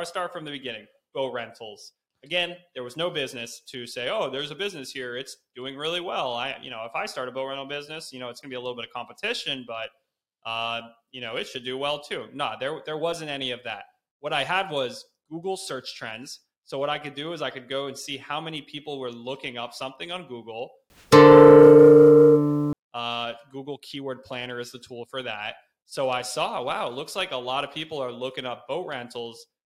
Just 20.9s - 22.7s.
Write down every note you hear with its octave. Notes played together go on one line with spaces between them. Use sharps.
D3 A4 A#4 C5